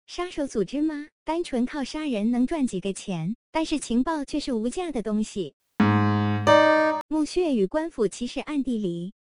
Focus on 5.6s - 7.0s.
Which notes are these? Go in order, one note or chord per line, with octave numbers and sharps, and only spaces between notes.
G#2
D#4 D5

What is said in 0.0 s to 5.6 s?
杀手组织吗？单纯靠杀人能赚几个钱？但是情报却是无价的东西。